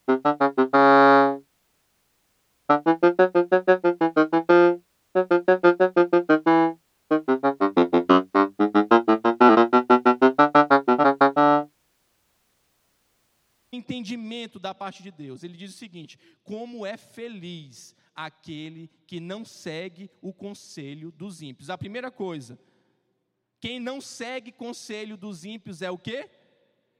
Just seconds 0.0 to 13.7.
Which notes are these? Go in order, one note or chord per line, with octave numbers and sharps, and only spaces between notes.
C3
D3
C#3
C3
C#3
D3
E3
F3
F#3
F3
F#3
F#3
F3
E3
D#3
E3
F3
F#3
F3
F#3
F3
F#3
F3
F3
D#3
E3
D#3
C3
C#3
G2
F2
F2
F#2
G2
G#2
G#2
A#2
A2
A#2
B2
A2
A#2
B2
B2
B2
C3
D3
D3
C#3
B2
D3
C#3
C#3
D3